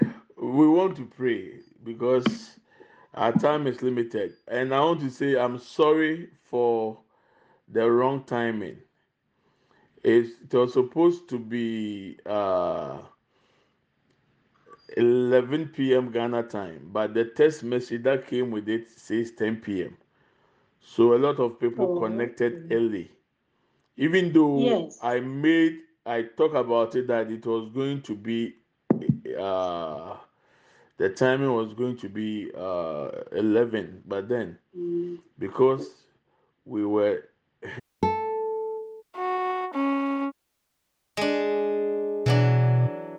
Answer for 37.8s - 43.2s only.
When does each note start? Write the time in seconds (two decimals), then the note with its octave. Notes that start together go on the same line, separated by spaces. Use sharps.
38.03 A4
39.16 F#4
39.73 C#4
41.17 G#3 D4
42.26 B2 E3 F#3 D4